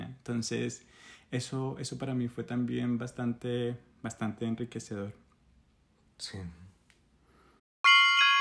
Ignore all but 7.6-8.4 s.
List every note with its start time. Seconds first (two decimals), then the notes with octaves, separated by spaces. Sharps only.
7.84 C#6 F6 C7 F#7
8.17 F6 G#6 D#7 F#7